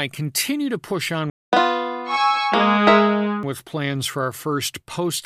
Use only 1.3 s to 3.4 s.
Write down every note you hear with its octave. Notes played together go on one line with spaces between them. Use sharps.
B3 F4
G#5 C#6 E6
G#3 A#3
A#4 E5